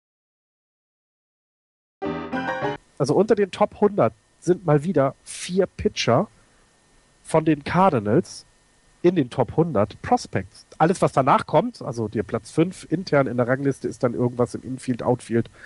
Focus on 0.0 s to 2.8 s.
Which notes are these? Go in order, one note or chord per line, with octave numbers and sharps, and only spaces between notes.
E2 D4 G4
F1 C4 G5 B5 F#6 G6
C5 G5 A#5 C#6 G#6 A#6
D2 D4 G#4 G#5 A#5 F#7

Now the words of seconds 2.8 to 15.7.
also unter den Top 100 sind mal wieder vier Pitcher von den Cardinals in den Top 100 Prospects. Alles, was danach kommt, also der Platz 5 intern in der Rangliste ist dann irgendwas im Infield, Outfield,